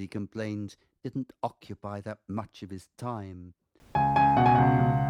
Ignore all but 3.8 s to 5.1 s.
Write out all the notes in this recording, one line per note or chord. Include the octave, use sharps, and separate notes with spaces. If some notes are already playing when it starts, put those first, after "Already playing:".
C#2 G#5
C#2 G#5
B2 F#5
G#5
C#2 F#5
C#2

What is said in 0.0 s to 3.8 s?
he complained, didn't occupy that much of his time,